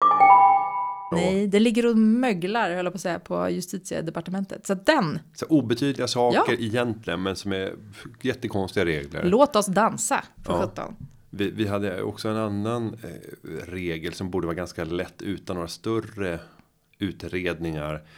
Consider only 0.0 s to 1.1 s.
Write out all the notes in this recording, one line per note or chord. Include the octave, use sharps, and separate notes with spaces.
D6
G#5
G5
B5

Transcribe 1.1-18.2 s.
Nej, Och, det ligger och möglar, höll jag på att säga, på justitiedepartementet. Så den, så obetydliga saker Ja. egentligen, men som är jättekonstiga regler. låt oss dansa för Ja. Vi, vi hade också en annan eh, regel som borde vara ganska lätt utan några större utredningar.